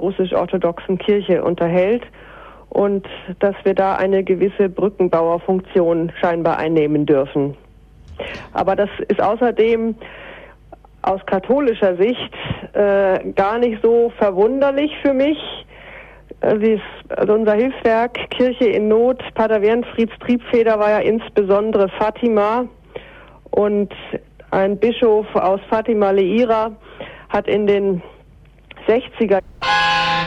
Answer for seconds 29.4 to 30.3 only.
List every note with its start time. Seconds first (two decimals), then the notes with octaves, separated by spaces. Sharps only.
29.63 E3 C5 G#5 F#6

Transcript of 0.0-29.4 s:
russisch-orthodoxen Kirche unterhält und dass wir da eine gewisse Brückenbauerfunktion scheinbar einnehmen dürfen. Aber das ist außerdem aus katholischer Sicht äh, gar nicht so verwunderlich für mich, also unser Hilfswerk Kirche in Not, Pater Wernfrieds Triebfeder war ja insbesondere Fatima und ein Bischof aus Fatima Leira hat in den 60er